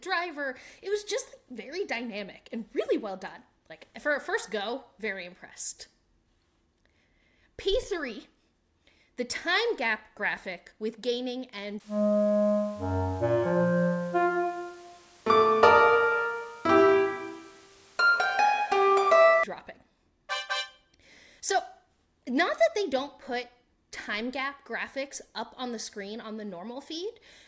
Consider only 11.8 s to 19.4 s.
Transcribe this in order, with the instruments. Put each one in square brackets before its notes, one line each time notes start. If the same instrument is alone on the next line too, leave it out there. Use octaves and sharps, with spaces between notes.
[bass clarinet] G#3
F#2
A#2
F3
F4
[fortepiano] A3 D6
A#4 D5 A5 D#6
E4 G4
[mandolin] F6
G5
G#5
G4
D6
E5